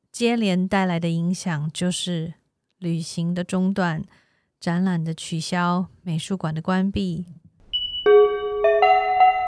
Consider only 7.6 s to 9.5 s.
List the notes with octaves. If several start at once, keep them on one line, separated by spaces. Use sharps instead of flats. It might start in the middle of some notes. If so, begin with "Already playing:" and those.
F#7
G#4
E5
F#5
F#5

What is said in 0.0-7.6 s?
接连带来的影响就是旅行的中断、展览的取消、美术馆的关闭，